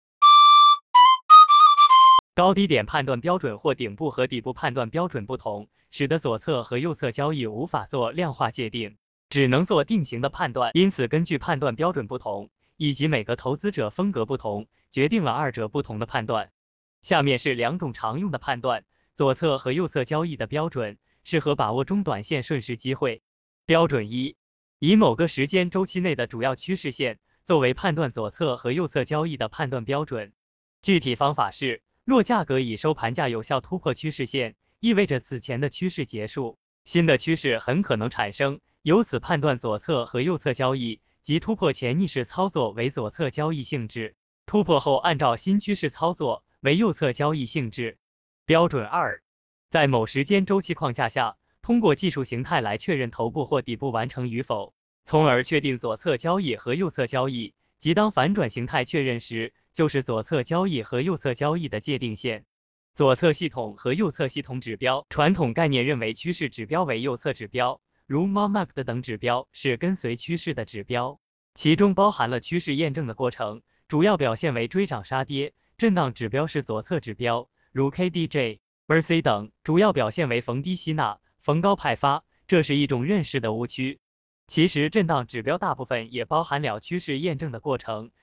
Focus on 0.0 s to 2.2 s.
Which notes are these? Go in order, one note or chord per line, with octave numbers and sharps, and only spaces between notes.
D6
B5
C6
D#6
D6
D#6
D6
D6
C6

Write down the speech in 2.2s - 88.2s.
高低点判断标准或顶部和底部判断标准不同，使得左侧和右侧交易无法做量化界定，只能做定型的判断。因此，根据判断标准不同，以及每个投资者风格不同，决定了二者不同的判断。下面是两种常用的判断左侧和右侧交易的标准，适合把握中短线顺势机会。标准一：以某个时间周期内的主要趋势线作为判断左侧和右侧交易的判断标准。具体方法是。若价格以收盘价有效突破趋势线，意味着此前的趋势结束，新的趋势很可能产生，由此判断左侧和右侧交易及突破前逆势操作为左侧交易性质，突破后按照新趋势操作为右侧交易性质。标准二，在某时间周期框架下，通过技术形态来确认头部或底部完成与否，从而确定左侧交易和右侧交易，即当反转形态确认时。就是左侧交易和右侧交易的界定线。左侧系统和右侧系统指标，传统概念认为趋势指标为右侧指标，如 Market 等指标是跟随趋势的指标，其中包含了趋势验证的过程，主要表现为追涨杀跌。震荡指标是左侧指标，如 KDJ、RSI 等，主要表现为逢低吸纳、逢高派发。这是一种认识的误区。其实震荡指标大部分也包含了趋势验证的过程。